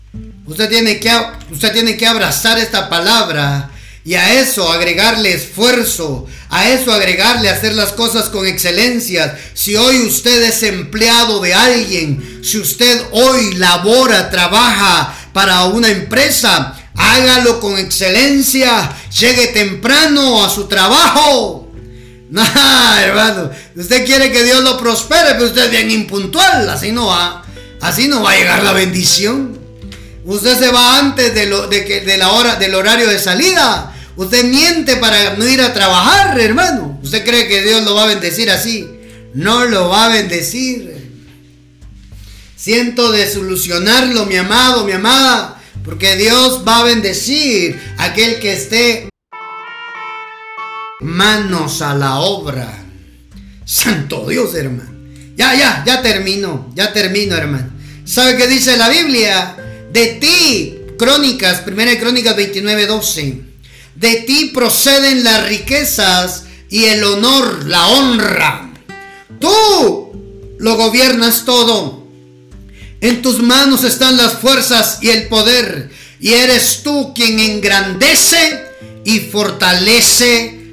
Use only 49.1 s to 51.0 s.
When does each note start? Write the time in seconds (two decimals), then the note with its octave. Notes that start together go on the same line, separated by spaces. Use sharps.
49.33 A4 B5
49.41 C6
49.50 B5
49.59 C6
49.64 A#4 B5
49.88 B5
49.95 A4 C6
50.26 A4
50.57 A4 C#6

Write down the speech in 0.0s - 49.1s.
Usted tiene que, usted tiene que abrazar esta palabra y a eso agregarle esfuerzo, a eso agregarle hacer las cosas con excelencia. Si hoy usted es empleado de alguien, si usted hoy labora, trabaja para una empresa, hágalo con excelencia, llegue temprano a su trabajo. No, hermano, usted quiere que Dios lo prospere, pero usted es bien impuntual, así no va, así no va a llegar la bendición. Usted se va antes de, lo, de, que, de la hora, del horario de salida. Usted miente para no ir a trabajar, hermano. ¿Usted cree que Dios lo va a bendecir así? No lo va a bendecir. Siento desolucionarlo, mi amado, mi amada, porque Dios va a bendecir a aquel que esté